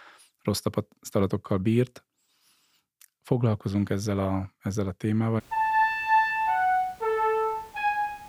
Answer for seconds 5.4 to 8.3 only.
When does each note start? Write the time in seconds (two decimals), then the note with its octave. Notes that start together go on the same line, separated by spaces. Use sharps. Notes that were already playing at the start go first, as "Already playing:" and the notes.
5.53 A5
6.48 F#5
7.02 A4
7.76 G#5